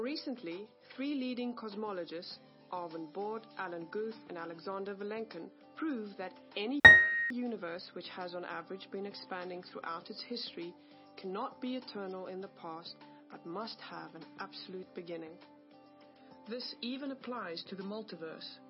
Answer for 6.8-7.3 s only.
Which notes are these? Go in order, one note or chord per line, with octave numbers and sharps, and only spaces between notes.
A#6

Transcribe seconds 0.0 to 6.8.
recently, three leading cosmologists, Arvind Borde, Alan Guth, and Alexander Vilenkin, prove that any